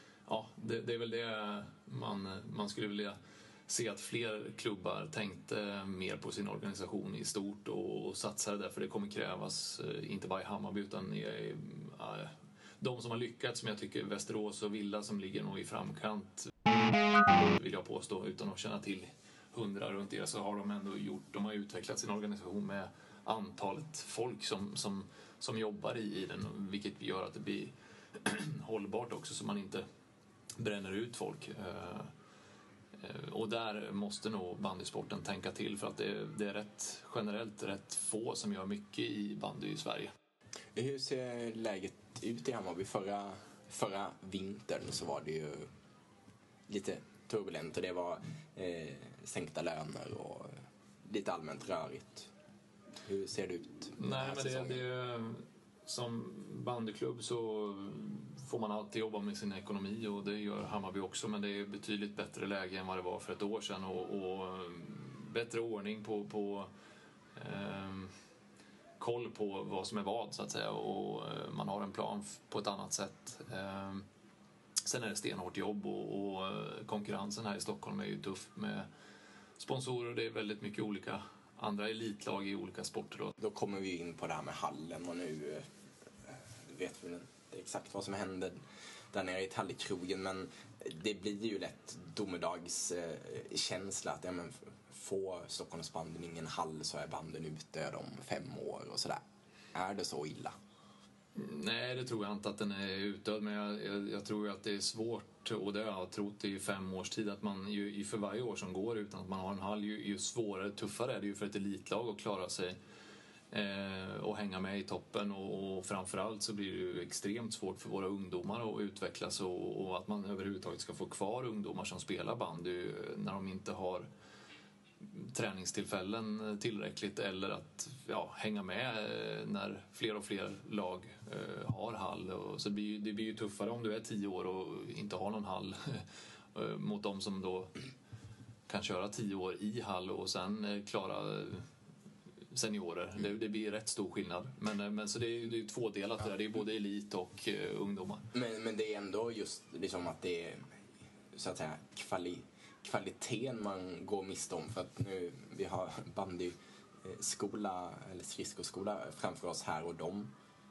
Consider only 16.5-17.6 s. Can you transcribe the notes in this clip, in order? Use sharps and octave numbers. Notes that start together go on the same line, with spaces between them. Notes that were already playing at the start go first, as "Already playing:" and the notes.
A#2 A3 G#5
G#3 F5
F5 D#6 F#6
G2 F3 G5
G#4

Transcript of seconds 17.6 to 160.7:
vill jag påstå utan att känna till hundra runt det så har de ändå gjort, de har utvecklat sin organisation med antalet folk som, som, som jobbar i den vilket gör att det blir hållbart också så man inte bränner ut folk. Eh, eh, och där måste nog bandysporten tänka till för att det, det är rätt, generellt rätt få som gör mycket i bandy i Sverige. Hur ser läget ut i Hammarby? Förra, förra vintern så var det ju lite turbulent och det var eh, sänkta löner och lite allmänt rörigt. Hur ser det ut? Nej, men det, det, som bandyklubb så får man alltid jobba med sin ekonomi och det gör Hammarby också men det är betydligt bättre läge än vad det var för ett år sedan och, och bättre ordning på, på eh, koll på vad som är vad så att säga och man har en plan på ett annat sätt. Eh, sen är det stenhårt jobb och, och eh, konkurrensen här i Stockholm är ju tuff med sponsorer. Det är väldigt mycket olika andra elitlag i olika sporter. Då. då kommer vi in på det här med hallen och nu eh, eh, vet vi inte exakt vad som händer där nere i Tallikrogen men det blir ju lätt domedagskänsla att ja, men, får Stockholmsbanden ingen hall så är banden ute om fem år och sådär. Är det så illa? Nej, det tror jag inte att den är utdöd, men jag, jag, jag tror att det är svårt, och det har jag trott i fem års tid, att man ju, för varje år som går utan att man har en hall, ju, ju svårare, tuffare är det ju för ett elitlag att klara sig eh, och hänga med i toppen och, och framförallt så blir det ju extremt svårt för våra ungdomar att utvecklas och, och att man överhuvudtaget ska få kvar ungdomar som spelar bandy när de inte har träningstillfällen tillräckligt eller att ja, hänga med eh, när fler och fler lag eh, har hall. Så det blir, ju- det blir ju tuffare om du är tio år och inte har någon hall eh, mot de som då kan köra tio år i hall och sen klara seniorer. Det, det blir rätt stor skillnad. Men, men så det är, det är tvådelat det där. Det är både elit och ungdomar. Men, men det är ändå just liksom att det är så att säga kvali, kvaliteten man går miste om. För att nu, vi har bandyskola eller skridskoskola framför oss här och de,